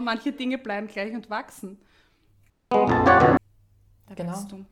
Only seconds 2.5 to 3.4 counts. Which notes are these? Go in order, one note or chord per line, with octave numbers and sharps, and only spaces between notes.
G#3 B3
A#1 F2 A5
F4 G4 C#5 D5 F#5
F2 B2 D3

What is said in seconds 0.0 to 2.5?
Manche Dinge bleiben gleich und wachsen.